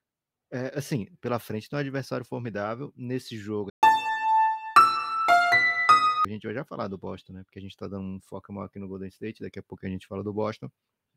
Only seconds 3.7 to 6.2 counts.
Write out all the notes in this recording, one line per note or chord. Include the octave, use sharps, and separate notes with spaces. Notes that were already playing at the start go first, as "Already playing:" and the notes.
A5
E6
F5
B6
D#6